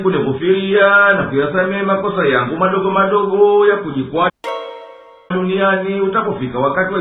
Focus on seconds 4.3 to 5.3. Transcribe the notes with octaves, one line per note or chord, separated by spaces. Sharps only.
A#4 C5 C#5 E5